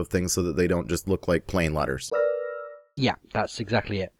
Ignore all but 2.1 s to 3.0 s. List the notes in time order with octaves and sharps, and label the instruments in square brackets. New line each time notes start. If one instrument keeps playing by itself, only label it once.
[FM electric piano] A#4 B4 D5 E6 F6 A#6